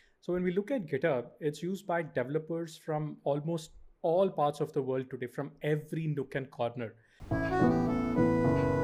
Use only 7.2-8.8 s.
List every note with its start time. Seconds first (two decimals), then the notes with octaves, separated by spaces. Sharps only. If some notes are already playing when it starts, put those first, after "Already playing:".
7.31 A1 E4
7.50 F#4
7.59 A2 E3 B3
7.69 G4
7.88 A1 A4
8.15 A2 E3 B3 B4
8.44 F#1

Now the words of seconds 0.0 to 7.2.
so when we look at github it's used by developers from almost all parts of the world today from every nook and corner